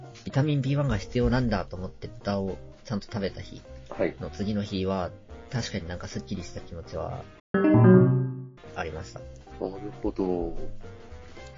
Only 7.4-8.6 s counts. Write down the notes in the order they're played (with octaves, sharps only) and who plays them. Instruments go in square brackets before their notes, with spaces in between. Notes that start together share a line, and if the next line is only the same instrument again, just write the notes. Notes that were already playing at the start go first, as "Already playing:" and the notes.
[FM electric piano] G3
D#4
A#2
F#3
C3